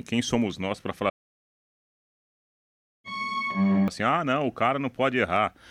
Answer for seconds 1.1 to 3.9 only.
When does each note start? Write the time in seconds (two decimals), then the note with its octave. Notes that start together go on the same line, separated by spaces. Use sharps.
3.09 C#6
3.55 G2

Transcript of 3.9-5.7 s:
assim, ah, não, o cara não pode errar.